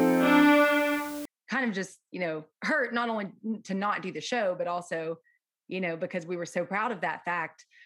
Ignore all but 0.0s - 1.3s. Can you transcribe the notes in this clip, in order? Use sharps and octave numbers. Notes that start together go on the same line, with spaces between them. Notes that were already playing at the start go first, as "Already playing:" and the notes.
Already playing: F3 C4 D#4 A4
D4